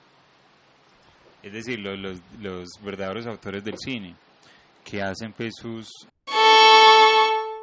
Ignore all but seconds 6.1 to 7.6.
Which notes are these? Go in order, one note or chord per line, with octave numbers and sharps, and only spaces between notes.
A4 C#6